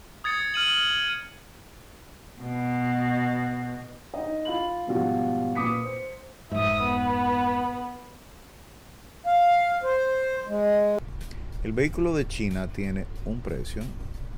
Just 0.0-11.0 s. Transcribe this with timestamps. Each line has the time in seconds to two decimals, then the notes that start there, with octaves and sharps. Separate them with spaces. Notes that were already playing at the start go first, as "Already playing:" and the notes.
0.24 D#6 G#6 A6 C#7
0.54 F6 D#7 F#7
2.40 B2
4.14 D#4 D#5
4.45 F4 F5 B5 F#7
4.87 G#2 B2 F3 G3 F4 F#4
5.55 A#2 B4 D6 D#6 B6 C#7
5.85 C5
6.52 F1 G#2 E5 D#6
6.81 B3
9.27 F5
9.83 C5
10.47 G#3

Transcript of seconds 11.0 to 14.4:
El vehículo de China tiene un precio